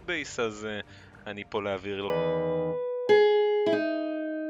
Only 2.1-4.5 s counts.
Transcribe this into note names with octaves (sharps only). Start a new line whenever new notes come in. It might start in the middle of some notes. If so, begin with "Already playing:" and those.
Already playing: E2 D#3 B4
G#4
E4
D#4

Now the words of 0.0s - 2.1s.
בייס, אז אה, אני פה להעביר לו